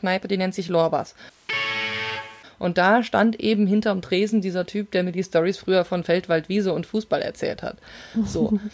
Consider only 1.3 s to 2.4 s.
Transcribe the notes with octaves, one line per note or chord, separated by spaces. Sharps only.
A4 C#5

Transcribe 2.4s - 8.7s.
Und da stand eben hinterm Tresen dieser Typ, der mir die Stories früher von Feldwald, Wiese und Fußball erzählt hat. So.